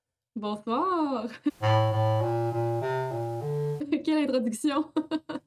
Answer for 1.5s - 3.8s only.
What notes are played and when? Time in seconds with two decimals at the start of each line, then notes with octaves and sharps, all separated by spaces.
1.62 A2
1.92 A2
2.22 A#2
2.52 A#2
2.81 C3
3.11 A#2
3.41 D3